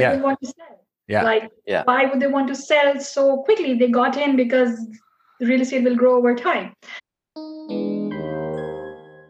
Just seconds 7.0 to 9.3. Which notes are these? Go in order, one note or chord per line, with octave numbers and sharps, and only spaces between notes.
D#4
E3 G#3 B3 D4
D#2 B5 C6 G6
C5 G#6